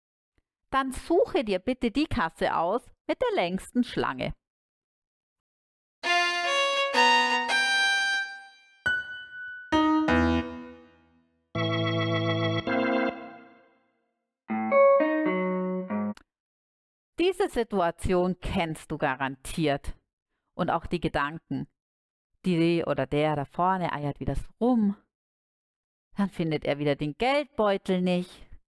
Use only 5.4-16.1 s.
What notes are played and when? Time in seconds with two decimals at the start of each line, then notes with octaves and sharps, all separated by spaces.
6.03 F4 F5
6.46 C#5
6.93 B3 A#5
7.49 G5
8.86 F#6
9.72 D#4
10.08 E2
11.55 A2 E3 E5 C#6
12.67 A#3 C4 E4 C5 F5
14.50 A2
14.72 C#5
15.00 D#4
15.26 F#3
15.90 G#2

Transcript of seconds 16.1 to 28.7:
Diese Situation kennst du garantiert. Und auch die Gedanken. Die oder der da vorne eiert wieder so rum. Dann findet er wieder den Geldbeutel nicht.